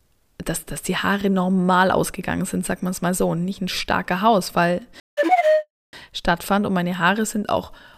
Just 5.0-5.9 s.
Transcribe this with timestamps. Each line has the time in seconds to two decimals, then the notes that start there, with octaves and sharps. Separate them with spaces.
5.17 D5
5.24 E4
5.30 F#5
5.36 F5
5.42 D#5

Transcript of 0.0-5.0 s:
dass, dass die Haare normal ausgegangen sind, sagt man es mal so, und nicht ein starker Haarausfall